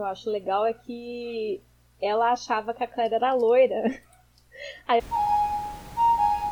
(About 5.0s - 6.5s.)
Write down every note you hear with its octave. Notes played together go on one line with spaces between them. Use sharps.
A#5
G#5
A#5
G#5